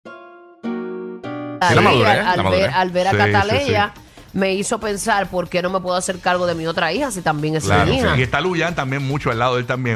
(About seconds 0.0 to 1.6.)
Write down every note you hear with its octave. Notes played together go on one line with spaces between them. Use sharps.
F4 C#5 F5
F#3 A#3 D#4 F#4 G4
B2 D4 G4 F5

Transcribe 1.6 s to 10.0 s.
ahí. Sí, la madurez, al, ver, al ver a Sí, Cataleya, sí, me hizo pensar por qué no me puedo hacer cargo de mi otra hija si también es Claro, mi hija. Y está Luyan también mucho al lado de él también.